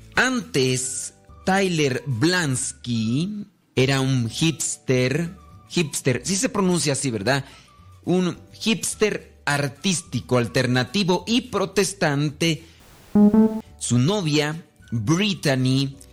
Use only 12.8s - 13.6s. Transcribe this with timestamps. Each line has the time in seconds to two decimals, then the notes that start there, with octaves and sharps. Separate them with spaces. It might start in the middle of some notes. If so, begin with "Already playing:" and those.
13.15 G#3
13.34 A3